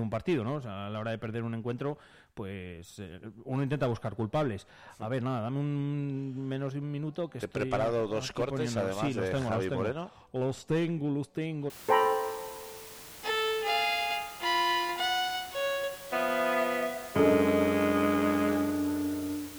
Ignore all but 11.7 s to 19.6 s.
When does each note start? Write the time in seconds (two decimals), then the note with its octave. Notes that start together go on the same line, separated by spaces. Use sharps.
11.89 A4 C5 G5 A#5 B5
13.24 A4
13.63 G#4 F5
14.41 F4 B5
14.98 F#5
15.53 C#5
16.12 F3 B3 E5
17.16 F#2 G#3 D4 A4 D#5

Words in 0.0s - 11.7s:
un partido, ¿no? O sea, a la hora de perder un encuentro, pues eh, uno intenta buscar culpables. A ver, nada, dame un menos de un minuto que Te he preparado dos cortes además de Javi Moreno. Los tengo, los tengo,